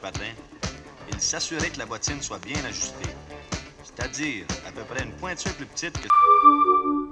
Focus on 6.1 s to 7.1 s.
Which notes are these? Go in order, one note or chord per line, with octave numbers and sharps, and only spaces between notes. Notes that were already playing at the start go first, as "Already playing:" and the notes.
Already playing: D6
G#4 B4
D4
F#4 A#4
D4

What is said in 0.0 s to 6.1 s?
patins, ils s'assuraient que la bottine soit bien ajustée. C'est-à-dire à peu près une pointure plus petite que